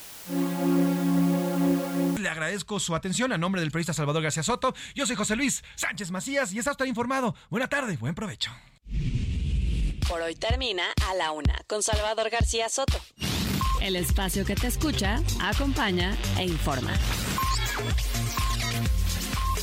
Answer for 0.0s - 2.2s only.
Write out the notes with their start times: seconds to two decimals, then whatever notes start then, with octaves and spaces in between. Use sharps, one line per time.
0.25 F3 C#4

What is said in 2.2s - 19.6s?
Le agradezco su atención a nombre del periodista Salvador García Soto. Yo soy José Luis Sánchez Macías y está usted informado. Buena tarde, buen provecho. Por hoy termina a la una con Salvador García Soto. El espacio que te escucha, acompaña e informa.